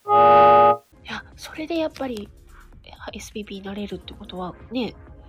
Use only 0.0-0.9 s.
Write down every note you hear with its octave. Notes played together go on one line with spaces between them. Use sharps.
A#2 G#4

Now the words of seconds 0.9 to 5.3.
ーいや、それでやっぱり、え SPP になれるってことは、ね、